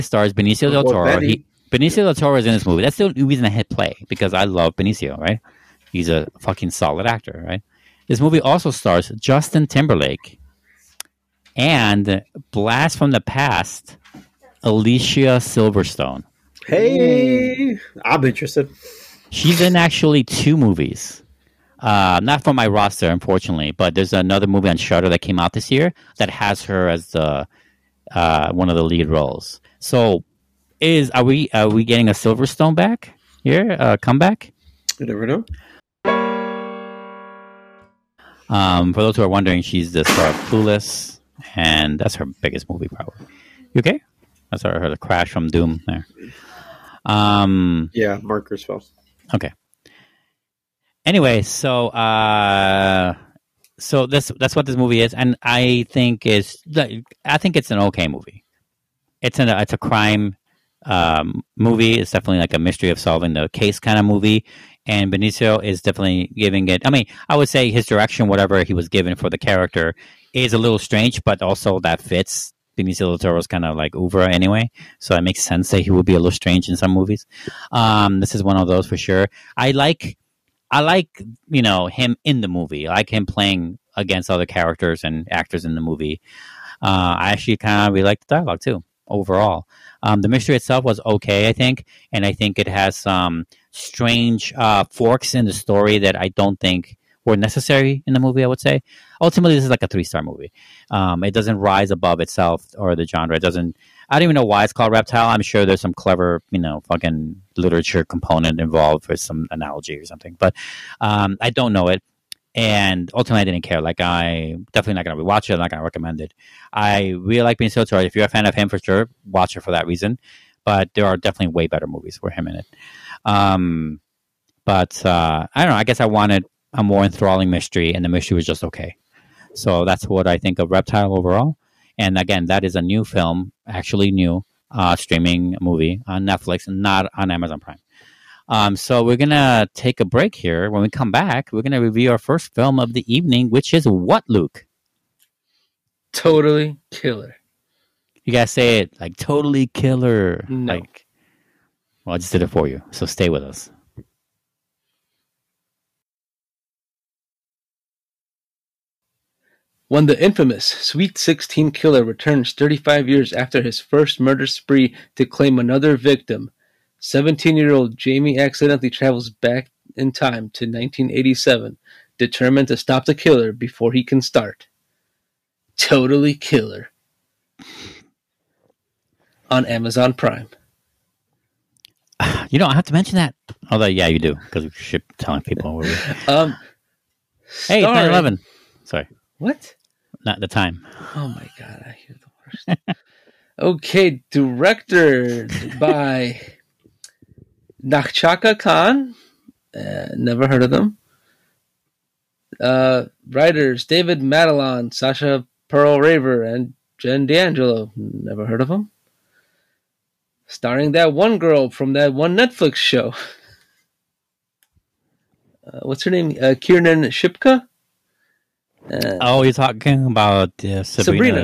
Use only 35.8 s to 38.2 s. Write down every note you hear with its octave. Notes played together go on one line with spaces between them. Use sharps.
G3 A#3 C#5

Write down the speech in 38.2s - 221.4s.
Um, for those who are wondering, she's the star of Clueless, and that's her biggest movie, probably. You okay? That's her, her the crash from Doom there. Um, Yeah, markers fell. Okay. Anyway, so uh so that's that's what this movie is, and I think is I think it's an okay movie. It's an it's a crime um, movie. It's definitely like a mystery of solving the case kind of movie. And Benicio is definitely giving it. I mean, I would say his direction, whatever he was given for the character, is a little strange, but also that fits. Benicio del Toro's kind of like over anyway, so it makes sense that he would be a little strange in some movies. Um, this is one of those for sure. I like, I like you know him in the movie. I like him playing against other characters and actors in the movie. Uh, I actually kind of really like the dialogue too. Overall, um, the mystery itself was okay, I think, and I think it has some strange uh, forks in the story that I don't think were necessary in the movie. I would say ultimately this is like a three star movie. Um, it doesn't rise above itself or the genre. It doesn't. I don't even know why it's called Reptile. I'm sure there's some clever, you know, fucking literature component involved with some analogy or something, but um, I don't know it. And ultimately, I didn't care. Like, I definitely not going to rewatch it. I'm not going to recommend it. I really like del Toro. If you're a fan of him, for sure, watch it for that reason. But there are definitely way better movies for him in it. Um, but uh, I don't know. I guess I wanted a more enthralling mystery, and the mystery was just okay. So that's what I think of Reptile overall. And again, that is a new film, actually new uh, streaming movie on Netflix, not on Amazon Prime. Um, so we're gonna take a break here. When we come back, we're gonna review our first film of the evening, which is what, Luke? Totally killer. You gotta say it like totally killer. No. Like, well, I just did it for you. So stay with us. When the infamous Sweet 16 killer returns 35 years after his first murder spree to claim another victim, 17 year old Jamie accidentally travels back in time to 1987, determined to stop the killer before he can start. Totally Killer. On Amazon Prime. You don't have to mention that. Although, yeah, you do because we should telling people. Where we... Um, Hey, starring- 9/11. Sorry, What? not the time. Oh my god, I hear the worst. okay, directed by Nahnatchka Khan, uh, never heard of them. Uh, writers David Matalon, Sasha Perl-Raver, and Jen D'Angelo, never heard of them. Starring that one girl from that one Netflix show. Uh, what's her name? Uh, Kiernan Shipka. Uh, Oh, you're talking about uh, Sabrina,